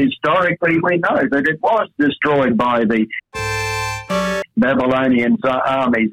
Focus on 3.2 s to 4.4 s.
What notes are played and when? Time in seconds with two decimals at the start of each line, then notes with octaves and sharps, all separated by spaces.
3.35 C2 G#2 A4 C5 G5 A5
4.10 A#1 F#3 G3 C#4 A4 D5